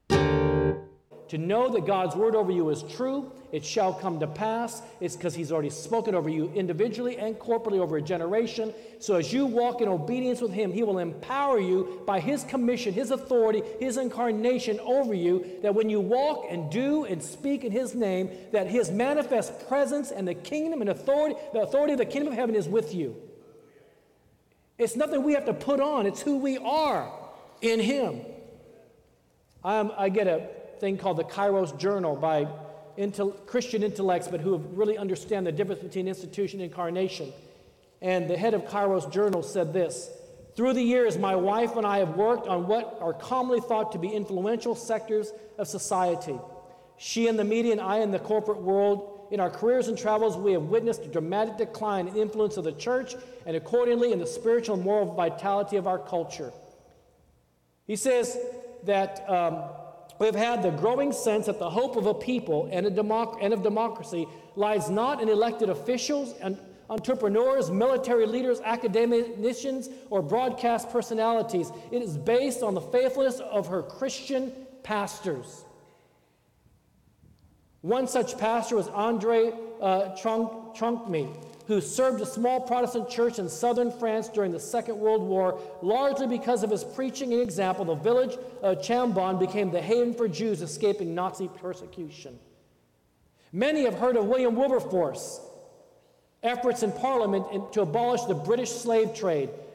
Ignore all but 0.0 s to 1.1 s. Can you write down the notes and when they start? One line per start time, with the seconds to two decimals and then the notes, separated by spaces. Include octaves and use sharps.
0.10 D#2 D3 G4 A#4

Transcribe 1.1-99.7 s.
to know that God's word over you is true, it shall come to pass. It's because He's already spoken over you individually and corporately over a generation. So as you walk in obedience with Him, He will empower you by His commission, His authority, His incarnation over you, that when you walk and do and speak in His name, that His manifest presence and the kingdom and authority, the authority of the kingdom of heaven is with you. It's nothing we have to put on, it's who we are in Him. I'm, I get a thing called the Kairos Journal by intel- Christian intellects, but who really understand the difference between institution and incarnation. And the head of Kairos Journal said this Through the years, my wife and I have worked on what are commonly thought to be influential sectors of society. She in the media and I in the corporate world. In our careers and travels, we have witnessed a dramatic decline in influence of the church and accordingly in the spiritual and moral vitality of our culture. He says that um, we have had the growing sense that the hope of a people and, a democ- and of democracy lies not in elected officials and entrepreneurs, military leaders, academicians, or broadcast personalities. It is based on the faithfulness of her Christian pastors. One such pastor was Andre uh, Trunk, Trunkme, who served a small Protestant church in southern France during the Second World War. Largely because of his preaching and example, the village of Chambon became the haven for Jews escaping Nazi persecution. Many have heard of William Wilberforce's efforts in Parliament to abolish the British slave trade.